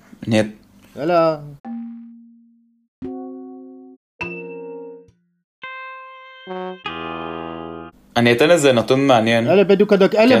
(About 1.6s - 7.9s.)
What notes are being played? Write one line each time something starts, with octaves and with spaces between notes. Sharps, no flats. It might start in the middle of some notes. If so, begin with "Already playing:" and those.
A#3
C4 F#4
F3 C4 C#4 F4 A#4 E7
C5
F#3
E2 F4 G4 G#4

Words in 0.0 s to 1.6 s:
אלה,